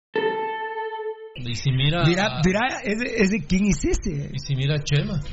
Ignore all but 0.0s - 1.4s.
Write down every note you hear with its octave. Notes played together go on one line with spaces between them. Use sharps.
A4